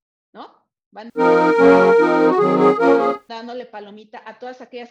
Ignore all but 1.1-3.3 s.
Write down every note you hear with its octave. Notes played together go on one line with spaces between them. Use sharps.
F3 C4 D#4 A#4
C#3 F#3 A#3 C#4
F3 C4 D#4
F#4
D#3 F#3 C4 G#4
G#4
F3 A#3 C#4 A#4
G#4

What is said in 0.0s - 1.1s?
¿no? Van